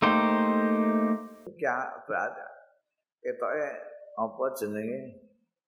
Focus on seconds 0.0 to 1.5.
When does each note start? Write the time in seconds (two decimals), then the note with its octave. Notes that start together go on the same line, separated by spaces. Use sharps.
0.02 A3 A#3 D#4 G4 C5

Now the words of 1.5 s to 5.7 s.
iki berarti ketoke apa jenenge?